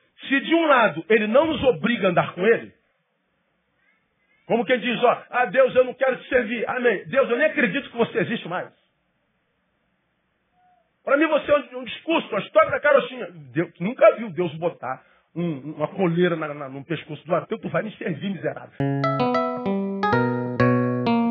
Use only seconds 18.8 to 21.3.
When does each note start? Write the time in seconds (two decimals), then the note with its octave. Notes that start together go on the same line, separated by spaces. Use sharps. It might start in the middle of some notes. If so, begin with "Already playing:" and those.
Already playing: C#3
19.04 E5
19.20 B3
19.34 E5
19.66 G3
20.03 G#4
20.13 B2 A#4
20.60 B2 C#5
21.07 A#3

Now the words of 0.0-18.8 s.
se de um lado ele não nos obriga a andar com ele, como quem diz, ó, ah, Deus, eu não quero te servir. Amém. Deus, eu nem acredito que você existe mais. Para mim você é um, discurso, uma história da carochinha. Deus, nunca viu Deus botar um, uma coleira na, na, no pescoço do ateu, tu vai me servir, miserável.